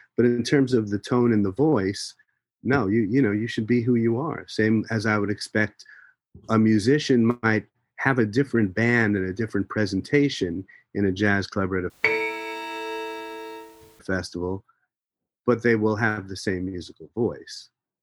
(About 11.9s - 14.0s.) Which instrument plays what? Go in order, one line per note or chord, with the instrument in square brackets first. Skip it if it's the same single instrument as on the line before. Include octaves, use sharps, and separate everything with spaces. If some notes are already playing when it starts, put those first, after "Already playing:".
[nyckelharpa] E4 A#5 [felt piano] A4 C#7 D7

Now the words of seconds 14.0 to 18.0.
festival, but they will have the same musical voice.